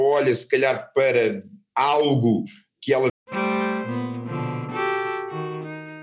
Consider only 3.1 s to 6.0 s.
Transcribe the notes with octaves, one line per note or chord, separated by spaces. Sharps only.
G3 A3 C5
A#2 B3
B2 D3 F3
F#4 G4 A4
D#3 F#4
D#4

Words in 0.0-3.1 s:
olha se calhar para algo que ela